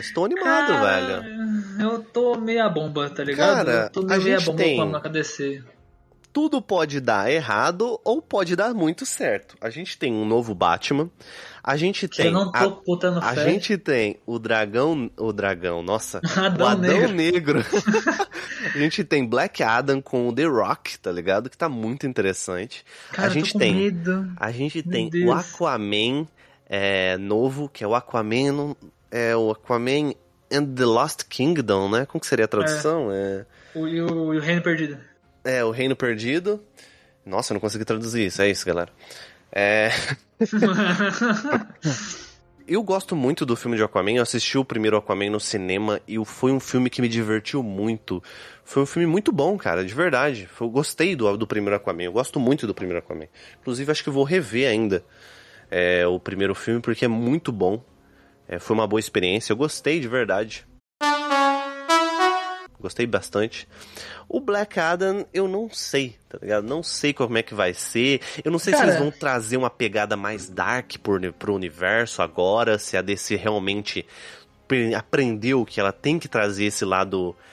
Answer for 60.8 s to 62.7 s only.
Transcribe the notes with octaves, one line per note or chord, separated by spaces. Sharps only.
D4
C#4
E4
F#4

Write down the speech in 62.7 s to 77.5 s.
Gostei bastante. O Black Adam, eu não sei, tá ligado? Não sei como é que vai ser. Eu não sei Cara... se eles vão trazer uma pegada mais dark por, pro universo agora, se a DC realmente aprendeu que ela tem que trazer esse lado.